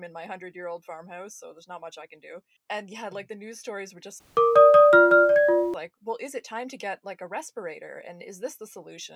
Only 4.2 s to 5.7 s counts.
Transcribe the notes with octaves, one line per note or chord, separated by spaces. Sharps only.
A#4 D6
D5 D#6
D5 D#6
F4 F6
D5 F6
D5
G#6
F4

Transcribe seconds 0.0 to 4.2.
in my hundred-year-old farmhouse, so there's not much I can do. And yeah, like the news stories were just